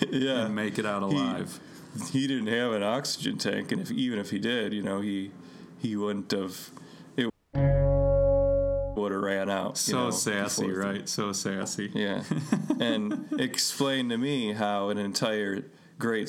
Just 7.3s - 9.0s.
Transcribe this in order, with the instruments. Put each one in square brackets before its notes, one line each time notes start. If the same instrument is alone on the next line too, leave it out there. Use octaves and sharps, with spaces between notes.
[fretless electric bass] F#1 C#3 [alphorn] C#4